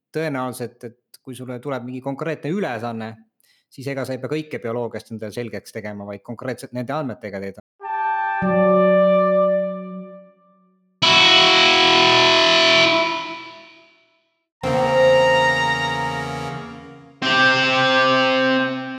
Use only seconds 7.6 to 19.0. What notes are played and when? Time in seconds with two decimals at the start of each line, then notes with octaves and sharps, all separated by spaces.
7.82 G4 G5 A5
8.42 F#3 D5
11.03 E4 F#4
14.63 E2 C#3 A#3 C4 A#5
17.22 C4 G4